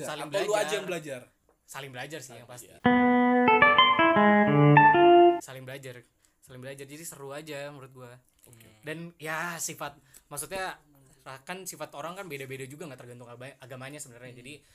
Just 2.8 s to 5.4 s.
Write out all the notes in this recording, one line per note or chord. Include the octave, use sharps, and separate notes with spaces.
B3
A4
D5
C6
E4
G#3
D3
A5
F4